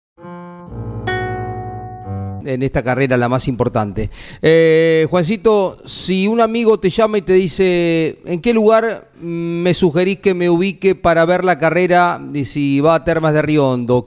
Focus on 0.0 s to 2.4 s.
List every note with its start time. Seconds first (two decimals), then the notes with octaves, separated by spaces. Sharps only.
0.20 F3
0.68 A#1 G#2
1.07 F#4
2.02 G2